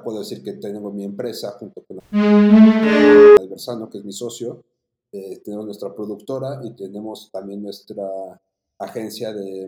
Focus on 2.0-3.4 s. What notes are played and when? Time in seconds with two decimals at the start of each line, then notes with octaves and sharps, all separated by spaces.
2.12 G#3
2.47 A3
2.83 G#3 D4